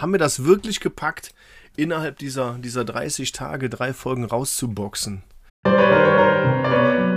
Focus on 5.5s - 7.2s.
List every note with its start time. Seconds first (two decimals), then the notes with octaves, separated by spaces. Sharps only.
5.65 G3 C5 D5
5.78 B4 C#5
5.91 D#3 A#4 C5
6.05 B4 C#5
6.18 D#3 A#4 C5
6.44 C3
6.64 D5
6.71 B3 B4 C#5
6.98 F#3